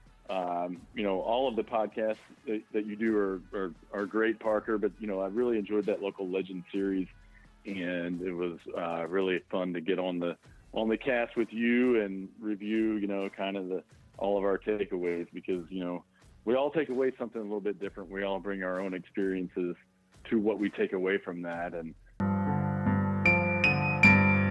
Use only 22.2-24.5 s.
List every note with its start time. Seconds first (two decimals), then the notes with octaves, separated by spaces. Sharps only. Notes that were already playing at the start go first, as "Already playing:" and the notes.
Already playing: G2 F3
22.46 D3
22.86 G2
23.25 F3 D7
23.64 D3 D#7
24.03 G2 D7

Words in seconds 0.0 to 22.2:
Um, you know, all of the podcasts that, that you do are, are, are, great, Parker, but, you know, I really enjoyed that local legend series and it was uh, really fun to get on the, on the cast with you and review, you know, kind of the, all of our takeaways because, you know, we all take away something a little bit different. We all bring our own experiences to what we take away from that. And,